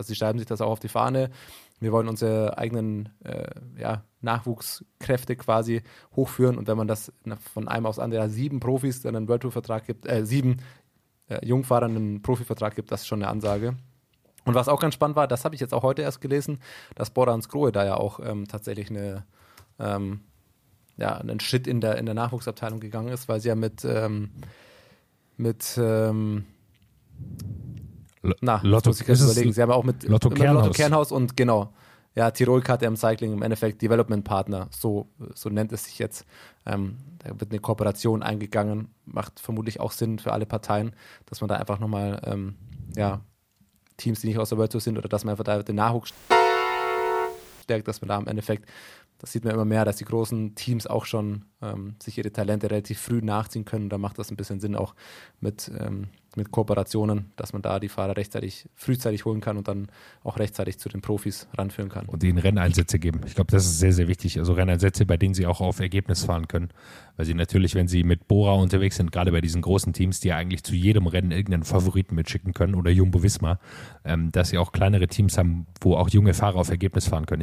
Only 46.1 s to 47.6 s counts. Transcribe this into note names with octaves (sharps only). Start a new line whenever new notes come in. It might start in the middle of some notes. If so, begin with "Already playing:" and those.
F#4 A4 B4 F5 A#5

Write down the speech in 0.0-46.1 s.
Also sie schreiben sich das auch auf die Fahne. Wir wollen unsere eigenen äh, ja, Nachwuchskräfte quasi hochführen und wenn man das von einem aufs andere sieben Profis dann einen World Tour Vertrag gibt, äh, sieben äh, Jungfahrern einen Profivertrag gibt, das ist schon eine Ansage. Und was auch ganz spannend war, das habe ich jetzt auch heute erst gelesen, dass Borans Grohe da ja auch ähm, tatsächlich eine, ähm, ja, einen Schritt in der, in der Nachwuchsabteilung gegangen ist, weil sie ja mit, ähm, mit ähm, na, Lotto, muss ich jetzt überlegen. Sie haben auch mit Lotto, mit Kernhaus. Lotto Kernhaus und genau, ja, Tirol KTM Cycling im Endeffekt Development Partner, so, so nennt es sich jetzt. Ähm, da wird eine Kooperation eingegangen, macht vermutlich auch Sinn für alle Parteien, dass man da einfach nochmal, ähm, ja, Teams, die nicht aus der World Tour sind oder dass man einfach da den Nachwuchs